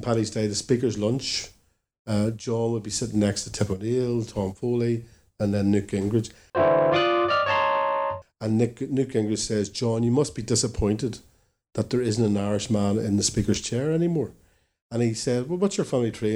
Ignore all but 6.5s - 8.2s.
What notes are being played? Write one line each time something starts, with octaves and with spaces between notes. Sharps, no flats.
D3 E3 E4 F#4 C5
F4 D5 C6 D6 D#6 F#6
D5 D#5 F6
C#5 D#5 A5 A#5 C6